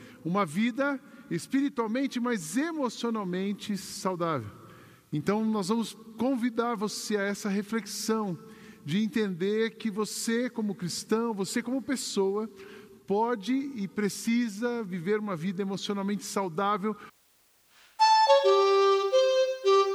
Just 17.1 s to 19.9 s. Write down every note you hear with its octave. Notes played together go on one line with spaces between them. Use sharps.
A5
C#5
G4
C5
G4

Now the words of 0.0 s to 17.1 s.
uma vida espiritualmente, mas emocionalmente saudável. Então nós vamos convidar você a essa reflexão de entender que você como cristão, você como pessoa, pode e precisa viver uma vida emocionalmente saudável